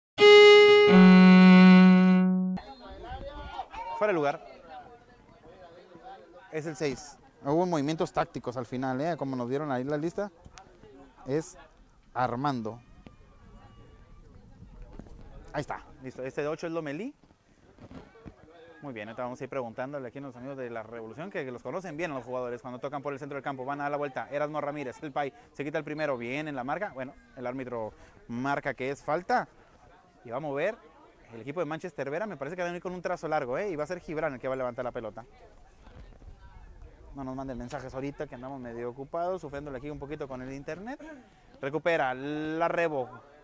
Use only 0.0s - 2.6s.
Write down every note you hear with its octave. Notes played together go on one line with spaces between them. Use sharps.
G#4
F#3